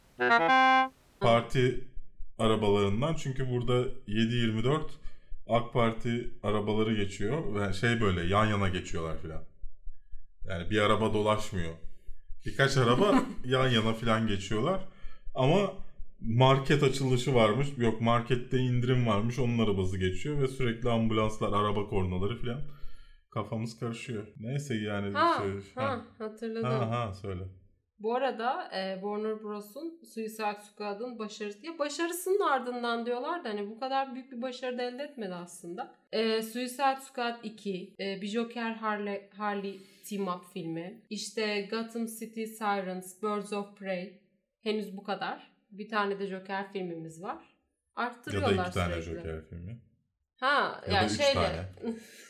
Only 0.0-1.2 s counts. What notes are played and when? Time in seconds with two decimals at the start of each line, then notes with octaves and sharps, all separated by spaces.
0.20 B2
0.30 A#3
0.39 E3
0.48 C4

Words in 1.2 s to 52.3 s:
Parti arabalarından. Çünkü burada 7-24 AK Parti arabaları geçiyor. Yani şey böyle yan yana geçiyorlar filan. Yani bir araba dolaşmıyor. Birkaç araba yan yana filan geçiyorlar. Ama market açılışı varmış. Yok markette indirim varmış. Onun arabası geçiyor ve sürekli ambulanslar, araba kornaları falan. Kafamız karışıyor. Neyse yani. Ha, şey- ha hatırladım. ha, ha söyle. Bu arada e, Warner Bros'un Suicide Squad'ın başarısı ya başarısının ardından diyorlar da hani bu kadar büyük bir başarı da elde etmedi aslında. E, Suicide Squad 2, e, bir Joker Harley, Harley Team Up filmi, işte Gotham City Sirens, Birds of Prey henüz bu kadar. Bir tane de Joker filmimiz var. Ya Arttırıyorlar da iki tane sürekli. Joker filmi. Ha Ya ya da üç şeyle tane.